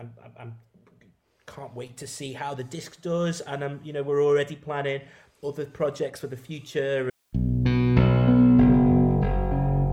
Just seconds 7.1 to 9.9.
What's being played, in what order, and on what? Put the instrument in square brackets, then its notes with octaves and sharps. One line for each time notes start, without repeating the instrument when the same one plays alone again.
[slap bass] B1
B2
B1
B3
F#1
F#2
F#1
C#3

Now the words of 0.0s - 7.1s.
I'm I'm can't wait to see how the disc does, and um, you know, we're already planning other projects for the future